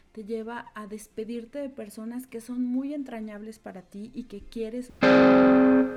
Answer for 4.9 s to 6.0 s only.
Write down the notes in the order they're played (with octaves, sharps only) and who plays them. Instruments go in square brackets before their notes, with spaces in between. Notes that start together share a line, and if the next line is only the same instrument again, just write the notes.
[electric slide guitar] C4 G#4 C5 D5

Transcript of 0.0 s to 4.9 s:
te lleva a despedirte de personas que son muy entrañables para ti y que quieres